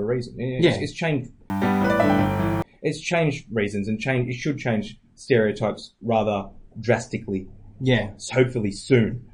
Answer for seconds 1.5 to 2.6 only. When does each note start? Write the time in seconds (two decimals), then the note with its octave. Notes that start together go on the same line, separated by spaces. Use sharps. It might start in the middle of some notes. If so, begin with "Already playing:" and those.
Already playing: G2 G5
1.62 G3 B3 D4
1.81 A1 B4
1.90 D5
2.00 G2 D3 E5
2.10 G5
2.18 G1
2.39 E3